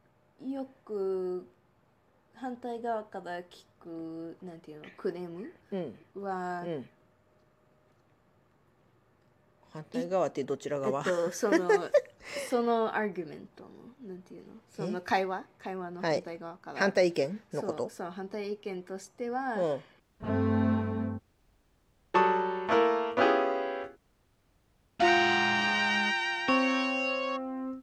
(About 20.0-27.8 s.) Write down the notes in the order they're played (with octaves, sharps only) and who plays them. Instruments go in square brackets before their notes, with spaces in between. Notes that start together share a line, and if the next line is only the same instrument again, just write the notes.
[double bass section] G2 A3 C4
[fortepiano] F#3 G3 A4 A5 C#6 D#6
A3 A#3 E4 A#4
B3 C#4 E4 F4 G4 G#4
[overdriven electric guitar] G#3 F#5 [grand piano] F4 [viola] G5 A#5
[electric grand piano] C4 [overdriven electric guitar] C#5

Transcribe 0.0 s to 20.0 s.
よく反対側から聞くなんていうのクレーム？うん。は、うん。反対側ってどちらえ側、っと、その、そのアーギュメントの、なんていうの？その会話？会話の反対側から。反対意見のこと？そう、反対意見としてうはん、